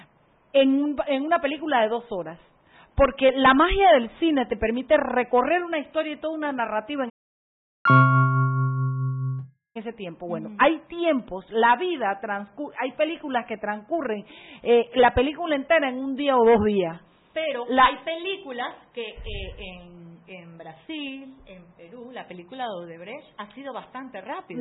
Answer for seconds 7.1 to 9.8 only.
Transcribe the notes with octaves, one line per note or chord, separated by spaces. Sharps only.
C3 C#6 F6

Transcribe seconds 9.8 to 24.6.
ese tiempo. Bueno, hay tiempos, la vida transcurre, hay películas que transcurren eh, la película entera en un día o dos días. Pero hay películas que eh, en en Brasil, en Perú, la película de Odebrecht ha sido bastante rápida.